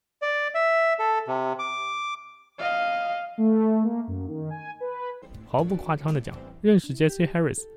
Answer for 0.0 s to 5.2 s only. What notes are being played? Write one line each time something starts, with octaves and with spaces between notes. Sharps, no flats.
D5
E5
A4
C3
D6
D#5 F5
A3
A#3
F#2
D#3
G#5
B4